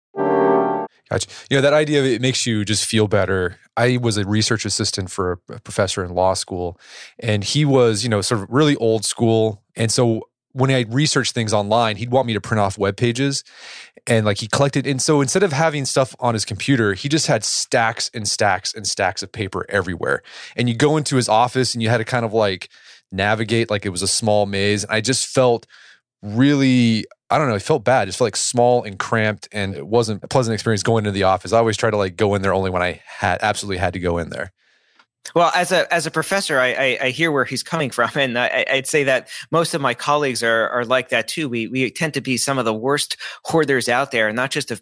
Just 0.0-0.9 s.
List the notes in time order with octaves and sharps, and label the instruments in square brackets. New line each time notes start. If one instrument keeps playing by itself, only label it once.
[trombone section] D3 F#3 A3 A#3 C#4 G4